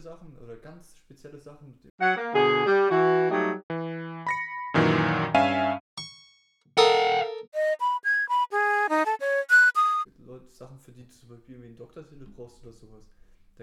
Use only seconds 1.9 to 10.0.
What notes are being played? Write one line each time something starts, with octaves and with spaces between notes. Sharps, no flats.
F#3 F#4 F#5
A#3
B2 D3 G#4
G3
E3 F#4
F#3 G3 A3 D#4 G4
E3
B5 A#6 C#7
F#2 A#2 D#3 E3 F#3
G2 C#4 E5 F5 G#5 D#7
C#6
A4 A#4 F5 F#5 D#6
D#5
B5
G#6
B5
G#4
D#4
A4
C#5
F#6
D#6